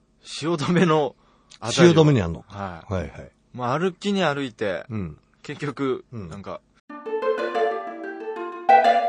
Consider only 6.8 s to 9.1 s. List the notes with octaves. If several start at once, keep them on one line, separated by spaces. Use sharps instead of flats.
D4
A4
A4 C5
F4 B4 D5
A4 D5 F5
G4
E4
G4
A4
F4
F4
B4 E5 G5
B4 D5 F5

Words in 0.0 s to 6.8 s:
汐留の汐留にあんの？はい。はいはい。もう歩きに歩いて、うん。結局、うんなんか、